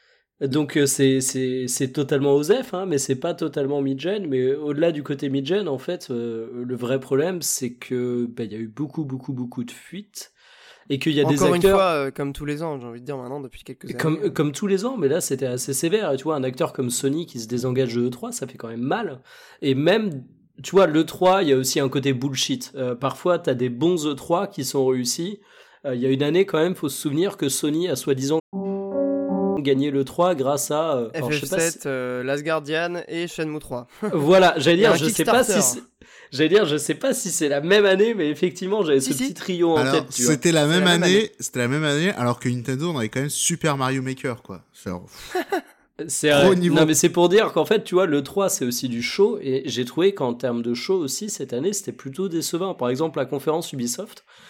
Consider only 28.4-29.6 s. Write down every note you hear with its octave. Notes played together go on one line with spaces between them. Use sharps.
G3
C#4
G3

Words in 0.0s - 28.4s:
Donc c'est c'est c'est totalement OSEF, hein, mais c'est pas totalement mid-gen. Mais au-delà du côté mid-gen, en fait, euh, le vrai problème, c'est que bah, il y a eu beaucoup beaucoup beaucoup de fuites et qu'il y a Encore des une acteurs fois, euh, comme tous les ans, j'ai envie de dire maintenant depuis quelques années. comme comme tous les ans, mais là c'était assez sévère. Et tu vois, un acteur comme Sony qui se désengage de E3, ça fait quand même mal. Et même tu vois, le 3, il y a aussi un côté bullshit. Euh, parfois, t'as des bons E3 qui sont réussis. Euh, Il y a une année quand même, faut se souvenir que Sony a soi-disant